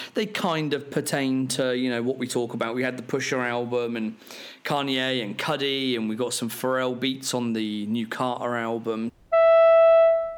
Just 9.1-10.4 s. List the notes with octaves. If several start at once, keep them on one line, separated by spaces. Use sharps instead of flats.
E5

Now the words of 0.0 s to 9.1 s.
they kind of pertain to you know what we talk about. We had the Pusha album and Kanye and Cudi, and we got some Pharrell beats on the new Carter album.